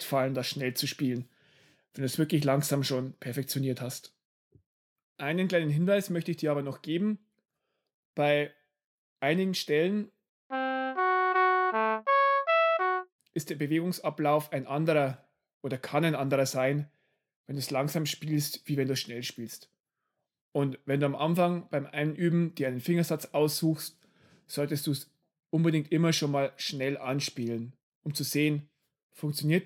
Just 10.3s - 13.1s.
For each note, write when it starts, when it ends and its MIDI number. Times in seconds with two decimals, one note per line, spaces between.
10.52 10.90 60
10.97 11.33 66
11.34 11.70 66
11.73 11.95 57
12.07 12.40 73
12.48 12.75 76
12.79 12.98 66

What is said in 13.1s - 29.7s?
ist der Bewegungsablauf ein anderer oder kann ein anderer sein, wenn du es langsam spielst, wie wenn du schnell spielst. Und wenn du am Anfang beim Einüben dir einen Fingersatz aussuchst, solltest du es unbedingt immer schon mal schnell anspielen, um zu sehen, funktioniert